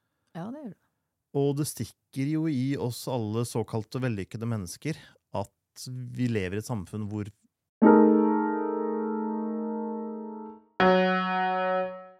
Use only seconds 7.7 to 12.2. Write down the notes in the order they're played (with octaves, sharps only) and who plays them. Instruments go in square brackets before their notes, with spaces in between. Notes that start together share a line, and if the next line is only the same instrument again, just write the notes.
[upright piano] A3 D#4 G#4 A#4
[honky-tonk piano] F#3